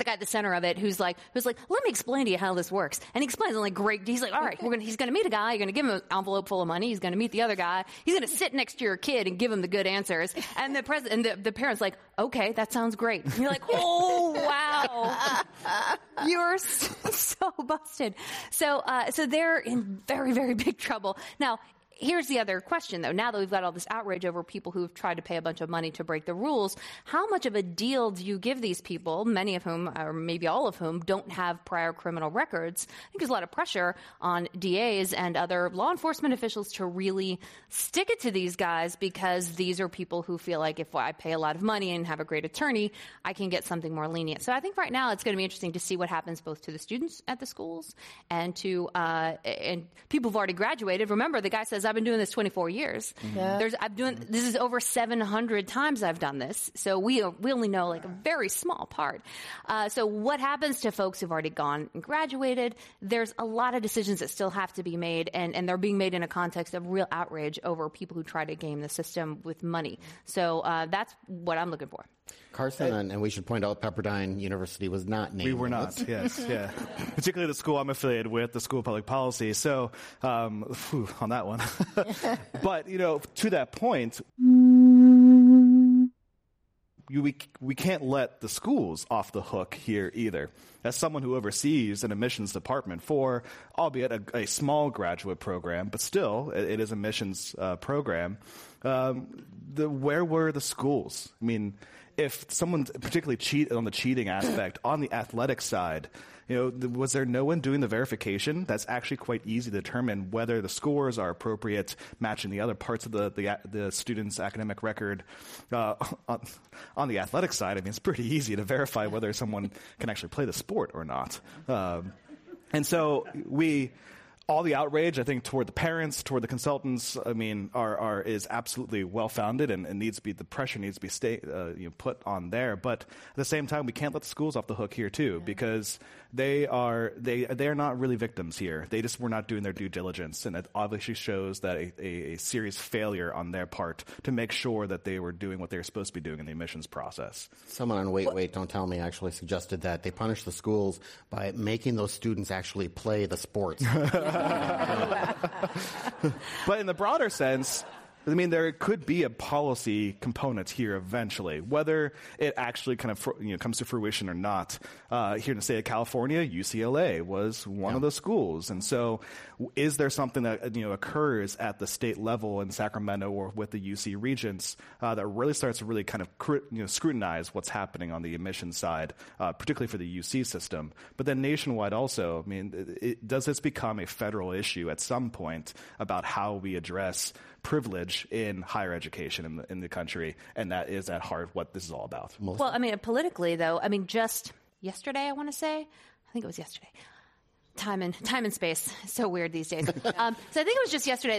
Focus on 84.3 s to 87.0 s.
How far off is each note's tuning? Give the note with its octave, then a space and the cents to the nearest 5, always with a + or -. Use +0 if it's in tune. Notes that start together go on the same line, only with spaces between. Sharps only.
B3 +30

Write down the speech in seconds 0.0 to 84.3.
guy at the center of it who's like, who's like, let me explain to you how this works. And he explains it like great. He's like, all right, we're gonna, he's gonna meet a guy. You're gonna give him an envelope full of money. He's gonna meet the other guy. He's gonna sit next to your kid and give him the good answers. And the president, and the, the parent's like, okay, that sounds great. And you're like, oh wow, you're so busted. So, uh, so they're in very, very big trouble. Now, Here's the other question though. Now that we've got all this outrage over people who've tried to pay a bunch of money to break the rules, how much of a deal do you give these people, many of whom, or maybe all of whom, don't have prior criminal records? I think there's a lot of pressure on DAs and other law enforcement officials to really stick it to these guys because these are people who feel like if I pay a lot of money and have a great attorney, I can get something more lenient. So I think right now it's going to be interesting to see what happens both to the students at the schools and to, uh, and people who've already graduated. Remember, the guy says, I've been doing this 24 years. Mm-hmm. Yeah. There's, I'm doing, this is over 700 times I've done this. So we, we only know like a very small part. Uh, so what happens to folks who've already gone and graduated? There's a lot of decisions that still have to be made and, and they're being made in a context of real outrage over people who try to game the system with money. So, uh, that's what I'm looking for. Carson, and, and, we should point out Pepperdine University was not named. We were not, yes, yeah. Particularly the school I'm affiliated with, the School of Public Policy. So, um, whew, on that one. but, you know, to that point,